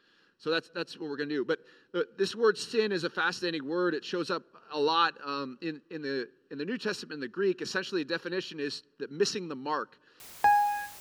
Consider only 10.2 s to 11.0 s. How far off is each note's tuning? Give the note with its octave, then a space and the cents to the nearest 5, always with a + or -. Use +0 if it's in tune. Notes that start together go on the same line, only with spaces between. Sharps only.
G#5 -15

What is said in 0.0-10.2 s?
So that's, that's what we're going to do. But this word sin is a fascinating word. It shows up a lot um, in, in, the, in the New Testament in the Greek. Essentially, the definition is that missing the mark.